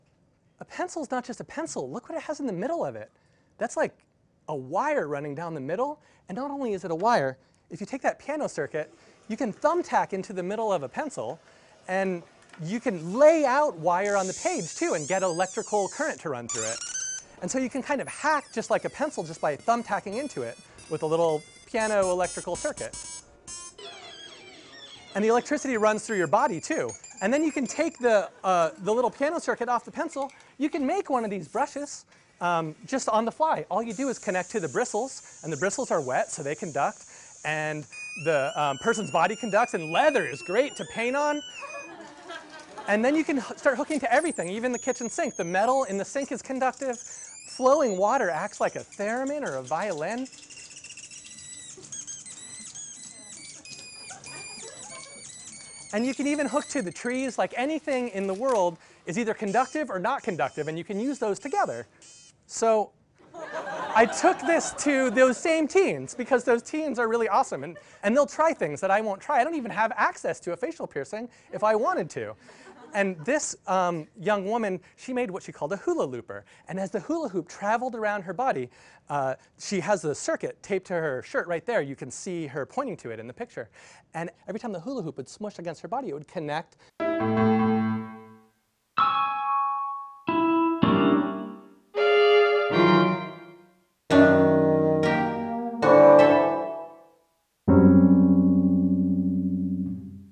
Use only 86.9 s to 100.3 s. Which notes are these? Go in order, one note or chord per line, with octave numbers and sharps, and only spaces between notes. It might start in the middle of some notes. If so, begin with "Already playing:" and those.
E4
A2
A2
A2
G#5 C#6 E6
E4
G3 A#3 C#4 D4 E4
G#4 D5 F5
D#3 E3 F#3 F4 G5 C6
F#2 D#3 D4
A#3 G4 A#4
D3 E3 G3 F#4 C5
A4 E5 G#5
F#2 F#3 G3 C4 C#4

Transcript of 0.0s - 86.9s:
A pencil is not just a pencil. Look what it has in the middle of it. That's like a wire running down the middle. And not only is it a wire, if you take that piano circuit, you can thumbtack into the middle of a pencil, and you can lay out wire on the page too and get electrical current to run through it. And so you can kind of hack just like a pencil just by thumbtacking into it with a little piano electrical circuit. And the electricity runs through your body too. And then you can take the, uh, the little piano circuit off the pencil. You can make one of these brushes um, just on the fly. All you do is connect to the bristles, and the bristles are wet, so they conduct. And the um, person's body conducts, and leather is great to paint on. And then you can start hooking to everything, even the kitchen sink. The metal in the sink is conductive. Flowing water acts like a theremin or a violin. And you can even hook to the trees, like anything in the world is either conductive or not conductive, and you can use those together. So I took this to those same teens because those teens are really awesome and, and they'll try things that I won't try. I don't even have access to a facial piercing if I wanted to. And this um, young woman, she made what she called a hula looper. And as the hula hoop traveled around her body, uh, she has a circuit taped to her shirt right there. You can see her pointing to it in the picture. And every time the hula hoop would smush against her body, it would connect